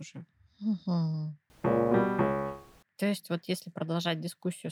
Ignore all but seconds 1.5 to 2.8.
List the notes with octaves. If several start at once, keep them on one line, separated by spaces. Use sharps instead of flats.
C#2 A#2
B2 G3
C#2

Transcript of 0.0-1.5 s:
уже. Угу.